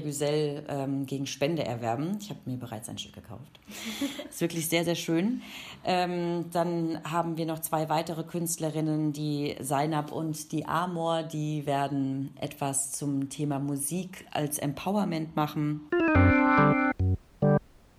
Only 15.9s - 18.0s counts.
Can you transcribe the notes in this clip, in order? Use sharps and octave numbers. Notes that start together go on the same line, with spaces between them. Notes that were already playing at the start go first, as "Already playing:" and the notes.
F4
E4
D#4
F#2 C4 D4
D3 G3
F#2
D3 G3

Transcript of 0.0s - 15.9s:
Güsel ähm, gegen Spende erwerben. Ich habe mir bereits ein Stück gekauft. ist wirklich sehr, sehr schön. Ähm, dann haben wir noch zwei weitere Künstlerinnen, die Seinab und die Amor, die werden etwas zum Thema Musik als Empowerment machen.